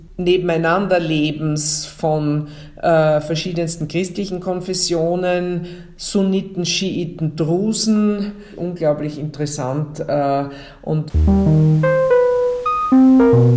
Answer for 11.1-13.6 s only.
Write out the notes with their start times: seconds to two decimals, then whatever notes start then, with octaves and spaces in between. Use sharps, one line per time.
11.14 D#2
11.27 G3
11.46 D#3
11.83 C5
12.10 B4
12.66 D#6
12.92 C4
13.19 A#4
13.33 B2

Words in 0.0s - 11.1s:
Nebeneinanderlebens von äh, verschiedensten christlichen Konfessionen, Sunniten, Schiiten, Drusen, unglaublich interessant äh, und,